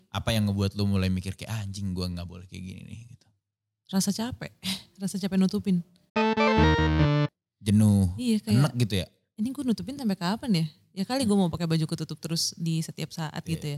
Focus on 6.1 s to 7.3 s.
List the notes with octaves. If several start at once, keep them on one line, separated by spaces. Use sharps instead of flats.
A3 D#5
A3 D5
C5
D#2
A#4
D#2
D3